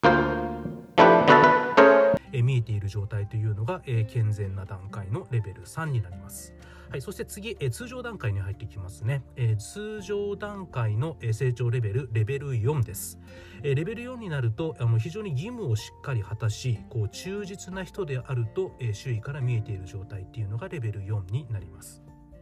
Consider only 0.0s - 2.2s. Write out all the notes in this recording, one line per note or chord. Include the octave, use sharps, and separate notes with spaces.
D2 A#3 F4 C5
F3 A3 D4 E4 G4 B4
D3 B3 F#4 B4 E5 A5
B4
A3 C#4 G#4 A#4 C5 C#5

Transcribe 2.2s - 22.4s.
え見えている状態というのが、え健全な段階のレベル3になります。はい、そして次、え通常段階に入っていきますね。え通常段階の、え成長レベル、レベル4です。えレベル4になると、あの非常に義務をしっかり果たし、こう忠実な人であると、え周囲から見えている状態っていうのがレベル4になります。